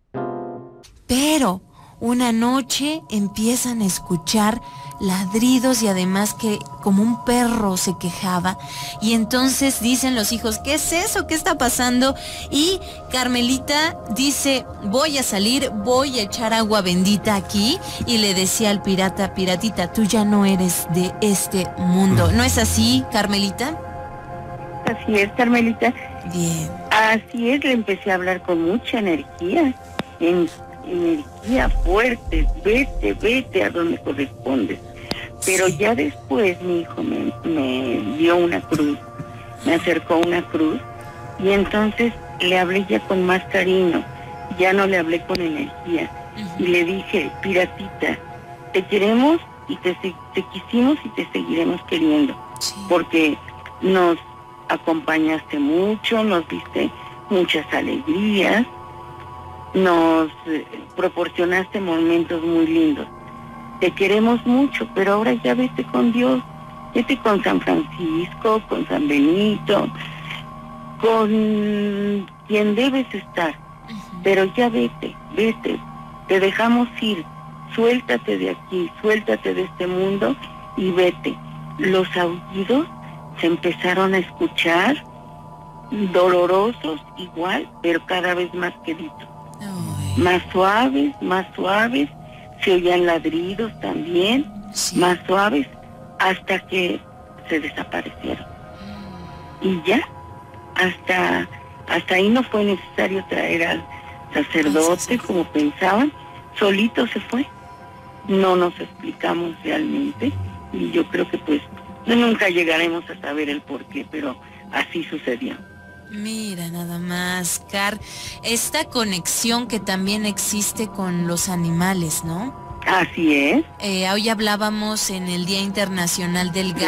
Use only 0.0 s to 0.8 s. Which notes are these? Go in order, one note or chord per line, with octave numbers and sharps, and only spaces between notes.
C3 G#3 B3 D4 F4